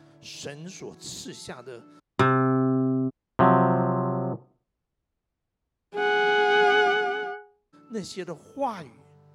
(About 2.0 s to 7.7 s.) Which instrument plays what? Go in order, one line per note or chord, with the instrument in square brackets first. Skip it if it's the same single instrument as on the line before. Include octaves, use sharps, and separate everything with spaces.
[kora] C3
[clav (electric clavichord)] C3 F3 F#3
[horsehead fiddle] G#4 F#5